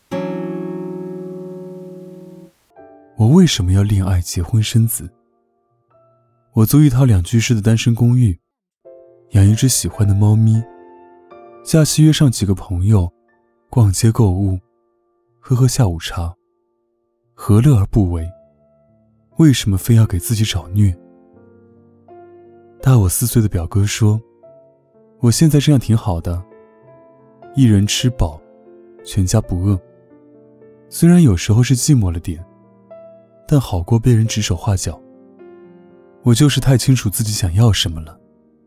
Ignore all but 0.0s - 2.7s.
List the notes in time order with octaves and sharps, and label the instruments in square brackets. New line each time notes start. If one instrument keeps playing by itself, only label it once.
[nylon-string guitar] E3 F#3 C#4 D4